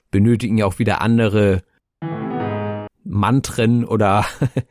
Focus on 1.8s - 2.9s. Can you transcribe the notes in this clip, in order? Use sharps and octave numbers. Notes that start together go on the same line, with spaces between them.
E3
A2
C3
B3
G#2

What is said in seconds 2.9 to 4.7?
Mantren oder